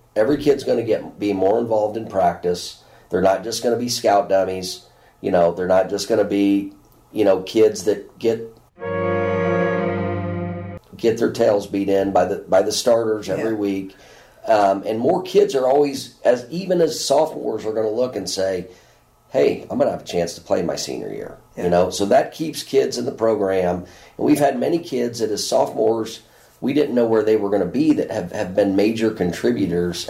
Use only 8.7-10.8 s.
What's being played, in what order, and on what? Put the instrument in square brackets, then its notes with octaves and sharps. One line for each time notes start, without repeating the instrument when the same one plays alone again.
[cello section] G2 F3 [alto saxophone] A#4 [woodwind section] C#5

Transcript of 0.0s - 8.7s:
every kid's going to get be more involved in practice. They're not just going to be scout dummies. You know, they're not just going to be, you know, kids that get